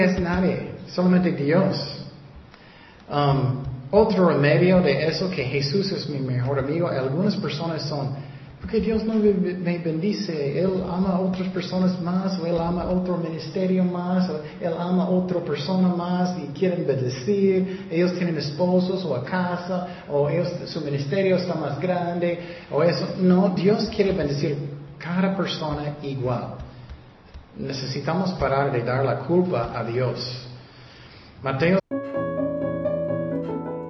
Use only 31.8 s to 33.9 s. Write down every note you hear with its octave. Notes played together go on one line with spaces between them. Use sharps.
C#3 C#5
E2 C#5
C#3 D5
E2 C#5
E2 D5
E2 C#5
C#3 B4
A4
B3
B4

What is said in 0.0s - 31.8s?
es nadie solamente Dios. Um, otro remedio de eso, que Jesús es mi mejor amigo, algunas personas son, porque Dios no me bendice, Él ama a otras personas más, o Él ama a otro ministerio más, o Él ama a otra persona más y quieren bendecir, ellos tienen esposos o a casa, o ellos, su ministerio está más grande, o eso. No, Dios quiere bendecir cada persona igual. Necesitamos parar de dar la culpa a Dios. Mateo